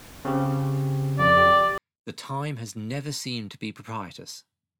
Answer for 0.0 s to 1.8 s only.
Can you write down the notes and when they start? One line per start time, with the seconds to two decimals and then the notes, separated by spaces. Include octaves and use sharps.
0.25 C#3 C4 G4
1.19 F2 D5
1.37 G4